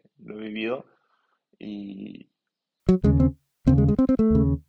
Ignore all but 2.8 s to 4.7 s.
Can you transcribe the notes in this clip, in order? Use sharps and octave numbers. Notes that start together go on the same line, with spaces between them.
F#3
D#2 C#3 G#3
C4
D#2 C#3 C4
G#3
G#3
C4
C4
A3
D#2 C#3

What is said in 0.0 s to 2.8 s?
lo he vivido. Y,